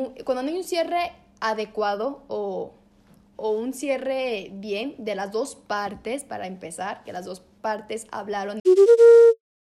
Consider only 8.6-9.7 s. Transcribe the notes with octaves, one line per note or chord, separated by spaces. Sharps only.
F#4
G4
A#4
A#4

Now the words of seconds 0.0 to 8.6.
cuando no hay un cierre adecuado o, o un cierre bien de las dos partes, para empezar, que las dos partes hablaron